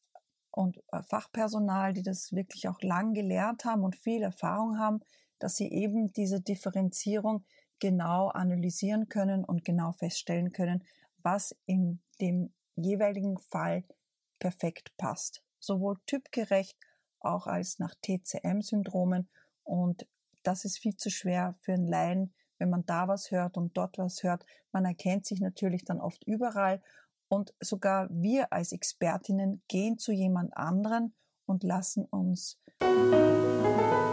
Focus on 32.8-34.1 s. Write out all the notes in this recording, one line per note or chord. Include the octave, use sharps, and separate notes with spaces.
B3 F#4 F#5
A2
A2 D#4 D#5
E3
B3
A2
G#4
A2 A4
E3 B4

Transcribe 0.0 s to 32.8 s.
und äh, Fachpersonal, die das wirklich auch lang gelernt haben und viel Erfahrung haben, dass sie eben diese Differenzierung genau analysieren können und genau feststellen können, was in dem jeweiligen Fall perfekt passt. Sowohl typgerecht auch als nach TCM-Syndromen. Und das ist viel zu schwer für einen Laien, wenn man da was hört und dort was hört. Man erkennt sich natürlich dann oft überall. Und sogar wir als Expertinnen gehen zu jemand anderen und lassen uns